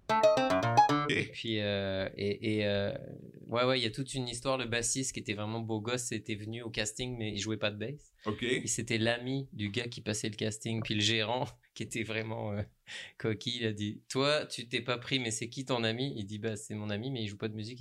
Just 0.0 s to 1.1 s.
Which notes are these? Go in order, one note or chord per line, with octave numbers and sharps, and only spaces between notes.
A3
D#5
C4
F#2
A#2
G#5
D3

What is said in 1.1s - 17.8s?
Et puis, euh, et, et euh, ouais, ouais, il y a toute une histoire. Le bassiste qui était vraiment beau gosse était venu au casting, mais il jouait pas de bass. OK. Et c'était l'ami du gars qui passait le casting. Puis le gérant, qui était vraiment euh, coquille, il a dit Toi, tu t'es pas pris, mais c'est qui ton ami? Il dit Bah, c'est mon ami, mais il joue pas de musique.